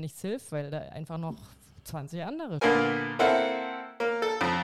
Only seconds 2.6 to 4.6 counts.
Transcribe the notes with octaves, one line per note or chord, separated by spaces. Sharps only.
A#2 D3 A#3 B3 A#4 G#5
A#3 C4 E4 A4 F#5
A#3
A4
F2